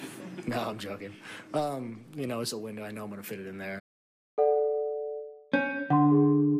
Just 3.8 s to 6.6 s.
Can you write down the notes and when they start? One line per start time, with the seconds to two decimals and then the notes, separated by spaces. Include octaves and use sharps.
4.38 A4 D5 F#5
5.53 C#4 G6
5.90 D3 F#5 C6
6.11 G#4